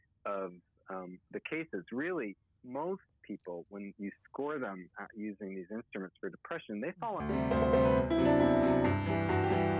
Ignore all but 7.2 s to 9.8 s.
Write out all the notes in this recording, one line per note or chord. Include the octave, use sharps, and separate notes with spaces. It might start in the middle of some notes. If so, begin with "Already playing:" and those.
Already playing: D2
C3 G3
D2 C5
C5
C3 G3 C5
B4
E2
E4
C3 F#3
D4
E2 E4
C3 F#3
G2
E3 G3
G2 F#4
G4
E3 G3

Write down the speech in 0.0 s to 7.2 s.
of um, the cases. Really, most people, when you score them uh, using these instruments for depression, they fall